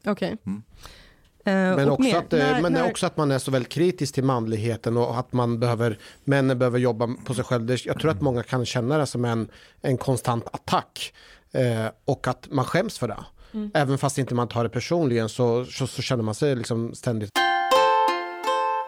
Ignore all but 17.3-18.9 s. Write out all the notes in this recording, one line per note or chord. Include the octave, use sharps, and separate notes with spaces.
F4 G5
A4 C5
F4
A4 C5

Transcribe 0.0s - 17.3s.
Okej. Mm. Eh, Men, och också, mer, att, eh, när- men när- också att man är så väldigt kritisk till manligheten och att man behöver, männen behöver jobba på sig själv. Jag tror att många kan känna det som en, en konstant attack. Eh, och att man skäms för det. Mm. Även fast inte man tar det personligen så, så, så känner man sig liksom ständigt